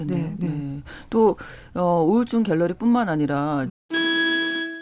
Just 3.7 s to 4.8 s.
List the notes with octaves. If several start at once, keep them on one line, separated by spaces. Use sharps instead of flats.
E4 G#6